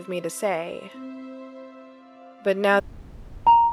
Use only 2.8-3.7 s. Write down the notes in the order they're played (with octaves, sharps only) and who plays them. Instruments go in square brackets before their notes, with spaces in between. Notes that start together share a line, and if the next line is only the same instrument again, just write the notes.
[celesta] A#5